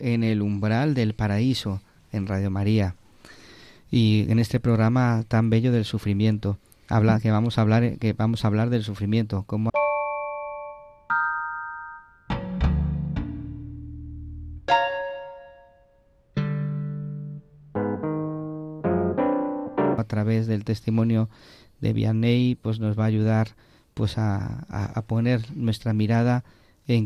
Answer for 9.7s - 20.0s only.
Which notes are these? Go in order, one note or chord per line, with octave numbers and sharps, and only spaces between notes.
D5 A5 C#6 D7
A#5 D#6 F6 G6
E3 F#3
D2 F3
D#1 D4
C#5 F5 A#5
D3 G3
G#2 B3
D#3
F#2 F3 G#3
C4 D4 B4 C#5
C#3 G3 A3 D4 F#4 A#4